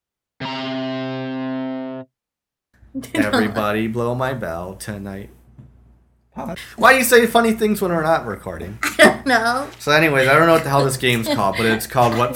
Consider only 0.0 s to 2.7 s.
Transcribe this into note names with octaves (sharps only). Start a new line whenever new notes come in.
C3 A#5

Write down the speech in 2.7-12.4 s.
Everybody blow my bell tonight. Why do you say funny things when we're not recording? no. So, anyways, I don't know what the hell this game's called, but it's called What